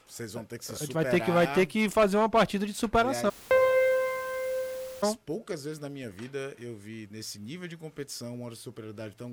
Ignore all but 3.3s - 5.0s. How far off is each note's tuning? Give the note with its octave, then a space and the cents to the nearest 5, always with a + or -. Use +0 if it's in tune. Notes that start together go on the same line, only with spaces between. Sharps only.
C5 -15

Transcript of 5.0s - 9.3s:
Aliás, poucas vezes na minha vida eu vi nesse nível de competição uma superioridade tão